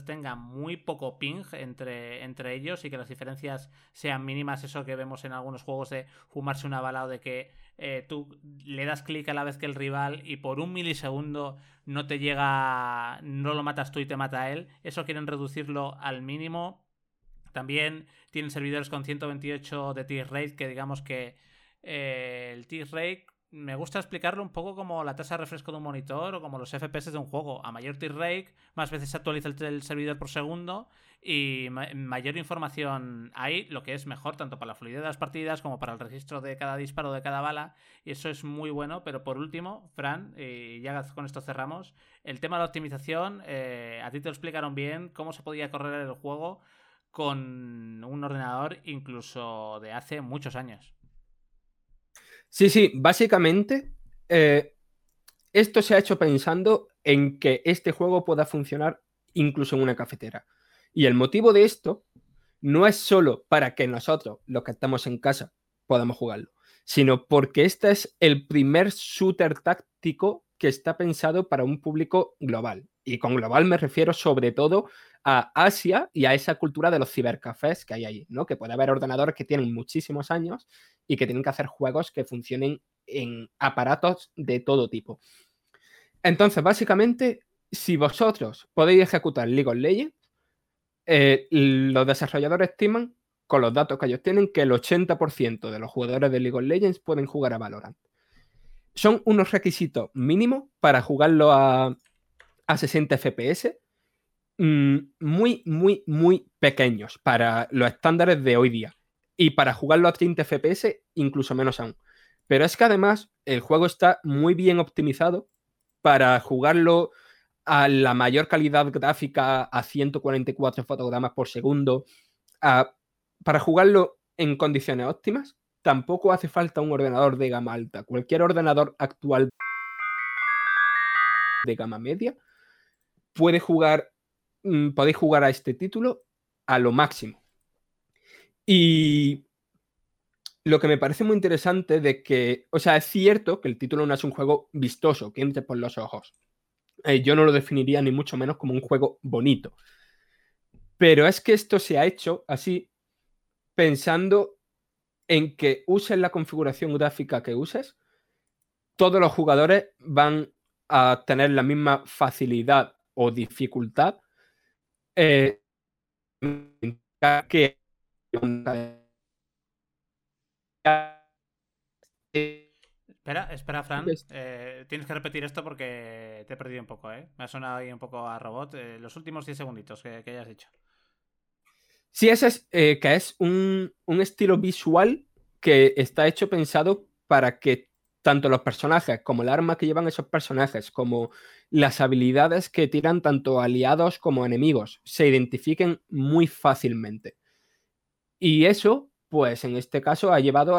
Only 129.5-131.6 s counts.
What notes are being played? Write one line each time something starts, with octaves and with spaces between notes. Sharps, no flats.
C#6 E6 G6 C7 D7
D#6 F#6 C7 D7
B6 C#7
F#6 C7
D6
G#6
G6
D6 F#6 G#6
A#6
D#6 F#6 B6
A#6